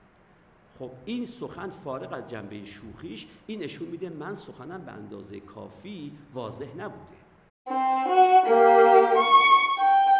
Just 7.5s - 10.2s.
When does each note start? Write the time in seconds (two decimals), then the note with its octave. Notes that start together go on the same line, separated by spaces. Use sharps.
7.69 C4
8.09 F#4
8.46 A#3 G4
9.18 C#6
9.78 G5